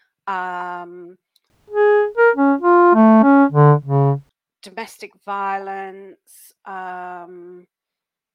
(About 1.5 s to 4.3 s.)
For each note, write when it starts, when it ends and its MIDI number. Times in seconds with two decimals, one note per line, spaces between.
1.70 2.06 68
2.17 2.30 70
2.36 2.54 61
2.61 2.95 65
2.95 3.23 57
3.23 3.45 61
3.52 3.73 50
3.84 4.13 49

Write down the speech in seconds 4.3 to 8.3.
domestic violence, um,